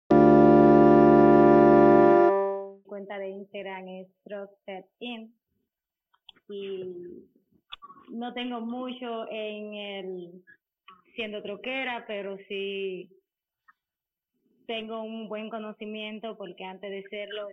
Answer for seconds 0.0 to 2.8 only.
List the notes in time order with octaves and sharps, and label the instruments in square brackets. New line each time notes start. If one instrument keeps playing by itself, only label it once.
[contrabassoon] D2 [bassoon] G3 [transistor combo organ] F4